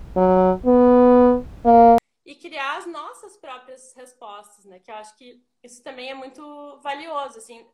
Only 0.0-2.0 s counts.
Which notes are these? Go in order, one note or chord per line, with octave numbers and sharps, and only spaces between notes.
F#3
B3
A#3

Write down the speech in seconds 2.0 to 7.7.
e criar as nossas próprias respostas, né? Que eu acho que isso também é muito valioso, assim.